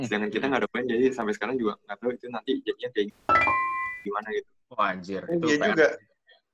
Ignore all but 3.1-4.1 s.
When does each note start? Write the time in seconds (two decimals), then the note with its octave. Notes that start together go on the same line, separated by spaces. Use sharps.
3.29 E6
3.35 B6
3.41 D7
3.47 C6